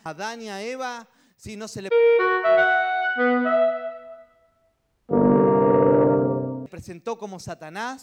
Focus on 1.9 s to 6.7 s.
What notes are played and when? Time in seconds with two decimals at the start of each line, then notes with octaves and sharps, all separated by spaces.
1.91 A#4
2.19 F#4
2.44 E5
2.57 F#5
3.18 B3
3.45 E5
5.11 G1 C3 A#3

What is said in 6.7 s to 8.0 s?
presentó como Satanás,